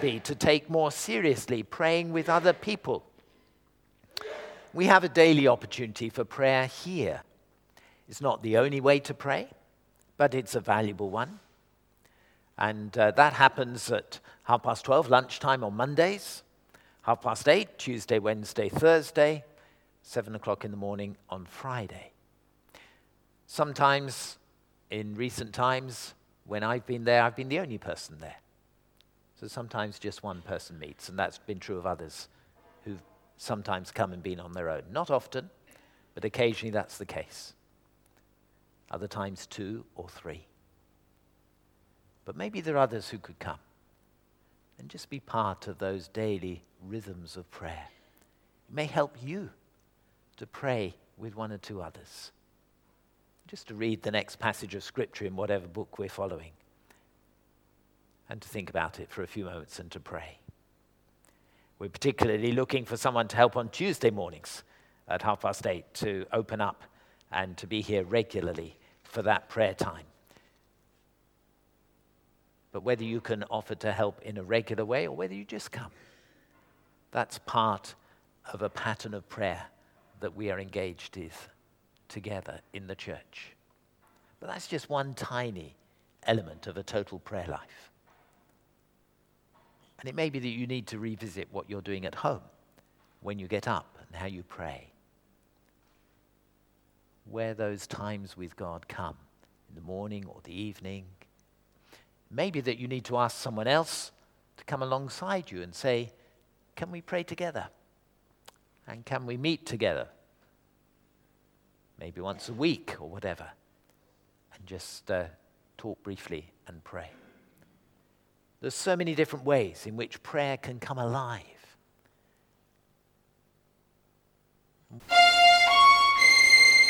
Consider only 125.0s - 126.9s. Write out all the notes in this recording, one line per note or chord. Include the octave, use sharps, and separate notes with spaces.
F5
C#6
C7